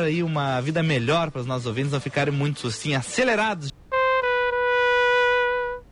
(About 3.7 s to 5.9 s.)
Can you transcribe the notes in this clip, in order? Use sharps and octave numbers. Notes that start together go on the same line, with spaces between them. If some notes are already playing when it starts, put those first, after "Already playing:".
C5
B4
B4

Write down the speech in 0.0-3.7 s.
aí uma vida melhor para os nossos ouvintes, não ficarem muito assim acelerados,